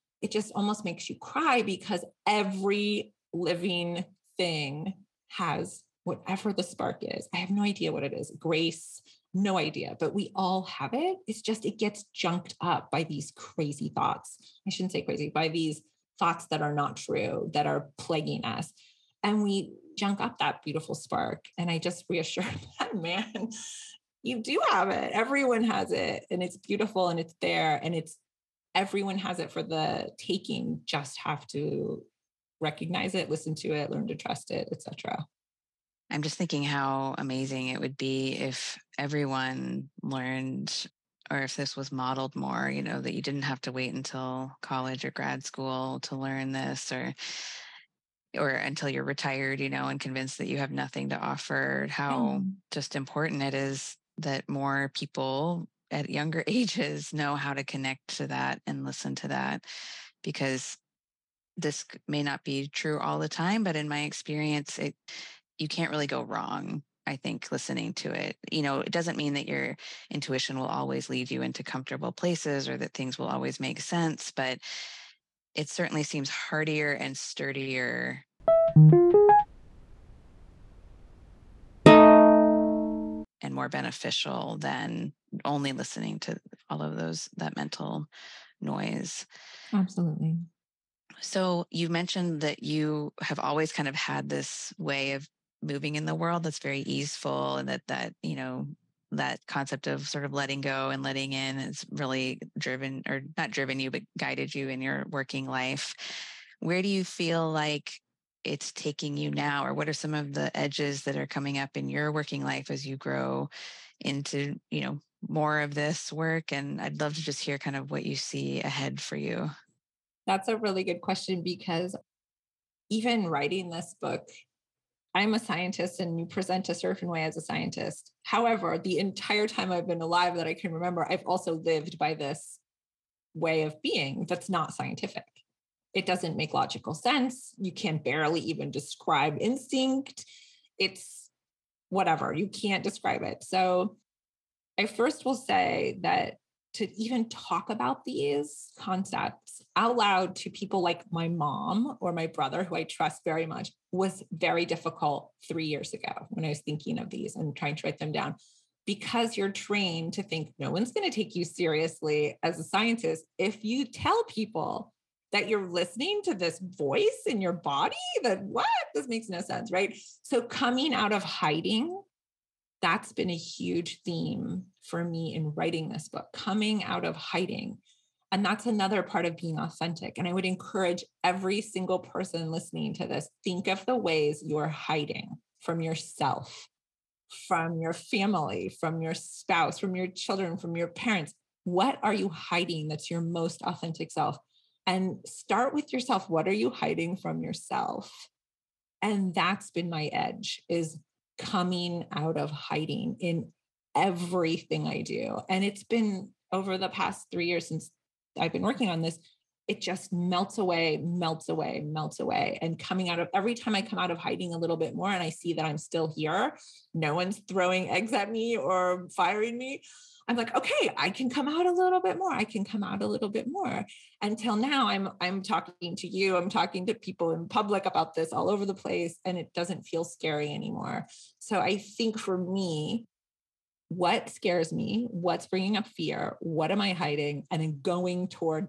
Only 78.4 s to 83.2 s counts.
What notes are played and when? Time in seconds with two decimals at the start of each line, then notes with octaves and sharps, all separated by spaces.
78.48 E5
78.76 D#3
78.93 F4
79.14 G#4
79.29 G#5
81.86 A3 D#4 D#5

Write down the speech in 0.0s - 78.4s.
it just almost makes you cry because every living thing has whatever the spark is. I have no idea what it is. Grace no idea, but we all have it. It's just, it gets junked up by these crazy thoughts. I shouldn't say crazy, by these thoughts that are not true, that are plaguing us. And we junk up that beautiful spark. And I just reassure that man, you do have it. Everyone has it. And it's beautiful and it's there. And it's everyone has it for the taking. Just have to recognize it, listen to it, learn to trust it, etc. I'm just thinking how amazing it would be if everyone learned or if this was modeled more, you know, that you didn't have to wait until college or grad school to learn this or or until you're retired, you know, and convinced that you have nothing to offer, how mm. just important it is that more people at younger ages know how to connect to that and listen to that because this may not be true all the time but in my experience it you can't really go wrong I think listening to it. You know, it doesn't mean that your intuition will always lead you into comfortable places or that things will always make sense, but it certainly seems hardier and sturdier